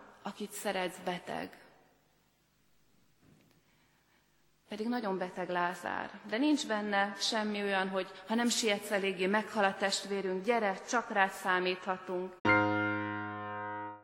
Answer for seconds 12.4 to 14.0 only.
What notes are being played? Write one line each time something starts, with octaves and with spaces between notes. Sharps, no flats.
G#2 F6 C7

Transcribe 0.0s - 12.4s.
akit szeretsz, beteg. Pedig nagyon beteg Lázár. De nincs benne semmi olyan, hogy ha nem sietsz eléggé, meghal a testvérünk, gyere, csak rád számíthatunk.